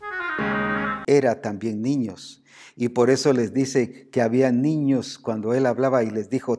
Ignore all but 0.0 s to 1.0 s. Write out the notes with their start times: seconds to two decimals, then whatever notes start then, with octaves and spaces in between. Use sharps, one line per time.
0.02 G#4
0.11 F#4
0.20 F4
0.29 D#4
0.38 D#2 C#3 G#3 C#4
0.53 D#4
0.67 D#4
0.76 C#4
0.85 C4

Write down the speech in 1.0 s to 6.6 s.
era también niños y por eso les dice que había niños cuando él hablaba y les dijo,